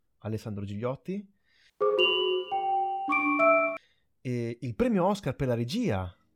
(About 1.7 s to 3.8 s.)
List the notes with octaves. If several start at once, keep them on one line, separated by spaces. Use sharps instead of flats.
G#4 C5 D6
F#4 F7 F#7
G5
D4 C#6 D6 D7
E5 E6 D7